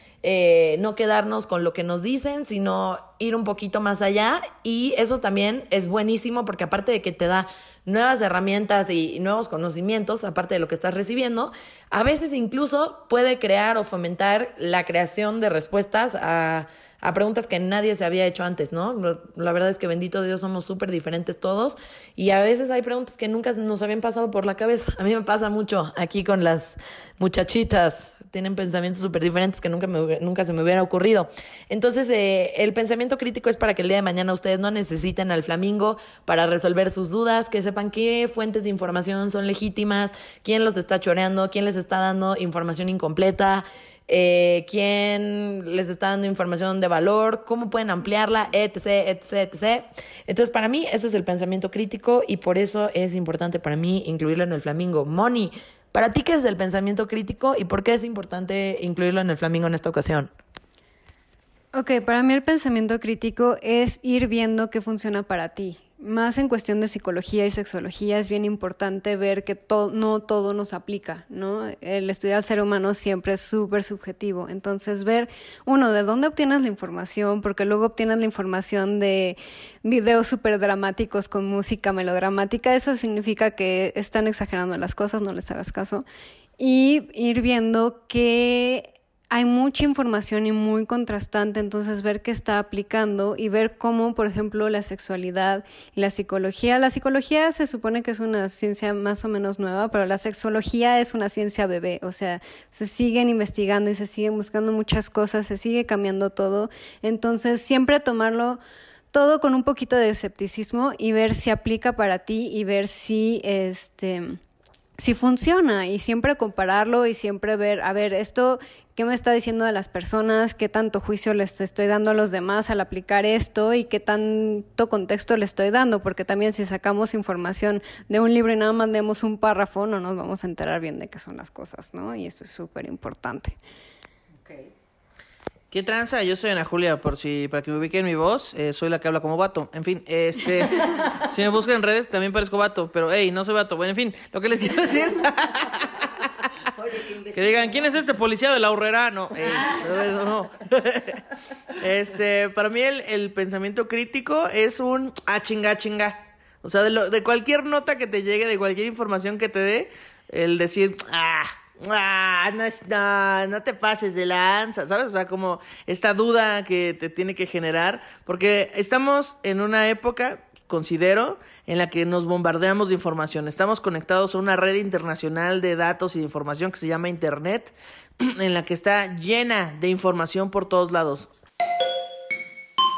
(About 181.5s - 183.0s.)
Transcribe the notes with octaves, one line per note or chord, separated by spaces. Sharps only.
F5
C5
C#7
C6